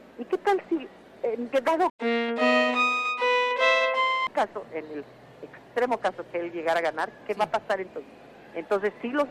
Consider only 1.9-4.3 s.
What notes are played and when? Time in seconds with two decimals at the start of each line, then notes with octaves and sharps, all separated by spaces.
2.01 A#3
2.38 B3 D#5
2.76 D#6
3.19 B4
3.58 C5 E5
3.96 C6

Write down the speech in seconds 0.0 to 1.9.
¿y qué tal si, en dado